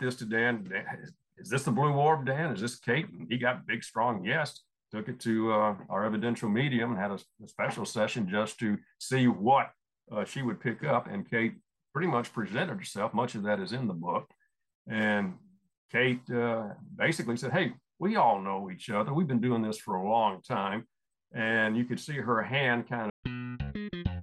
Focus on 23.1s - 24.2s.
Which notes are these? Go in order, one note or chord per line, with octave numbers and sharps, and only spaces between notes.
B2
C#2
G#3
F3
F2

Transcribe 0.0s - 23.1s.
this to Dan. Dan is this the Blue Orb, Dan? Is this Kate? And he got big, strong yes. Took it to uh, our evidential medium and had a, a, special session just to see what uh, she would pick up. And Kate pretty much presented herself. Much of that is in the book. And Kate uh, basically said, Hey, we all know each other. We've been doing this for a long time. And you could see her hand kind